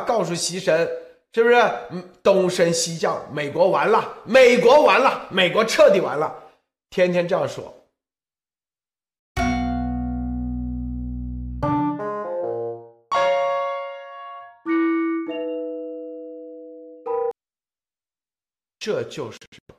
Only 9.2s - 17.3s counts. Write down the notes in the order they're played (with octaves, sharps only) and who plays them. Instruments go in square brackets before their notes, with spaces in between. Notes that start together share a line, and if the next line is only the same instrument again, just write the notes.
[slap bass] B1 B2 B3 [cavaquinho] F#4 F5
[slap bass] C#3 F3 [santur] D4
[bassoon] G#3
F3
A#2
[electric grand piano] C#5 F5 A#5 C#6
[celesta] E4 D6 F#6 A#6 C#7
D#4 B4 E5 F7
A#4 B4 G5 A5 B5